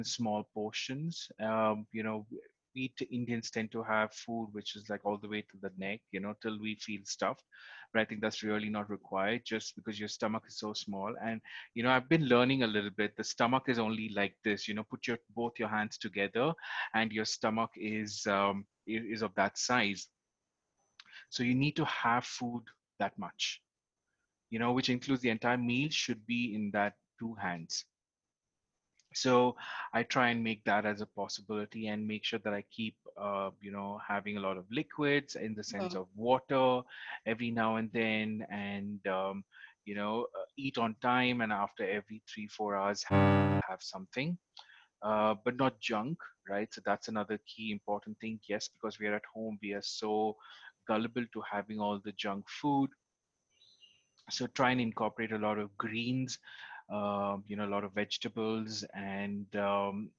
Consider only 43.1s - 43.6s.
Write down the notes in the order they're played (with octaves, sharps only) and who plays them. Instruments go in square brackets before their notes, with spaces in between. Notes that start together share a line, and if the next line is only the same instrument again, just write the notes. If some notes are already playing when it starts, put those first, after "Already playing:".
Already playing: [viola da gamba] G2 [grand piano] C#3